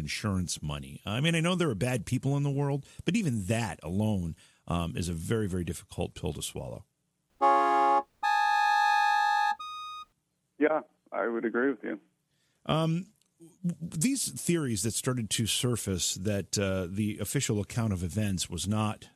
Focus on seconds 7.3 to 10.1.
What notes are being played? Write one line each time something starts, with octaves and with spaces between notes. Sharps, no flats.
C#4 F4 G#4 C#5
G#5 A5 D#6
D#6